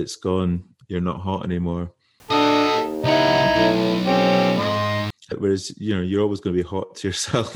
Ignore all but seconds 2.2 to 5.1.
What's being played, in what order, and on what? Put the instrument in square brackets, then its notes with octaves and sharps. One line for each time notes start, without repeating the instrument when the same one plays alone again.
[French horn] D4 [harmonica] A4 D#6 [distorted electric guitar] D#5 F#5
[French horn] D#2
[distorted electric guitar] C#2 F#5 [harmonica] D#4 E4
[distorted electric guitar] B1 [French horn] A2
[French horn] F2 [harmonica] C4 C#4 G4
[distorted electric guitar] G#2 [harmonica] D#5 C6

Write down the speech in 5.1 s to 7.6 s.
Whereas you know you're always going to be hot to yourself.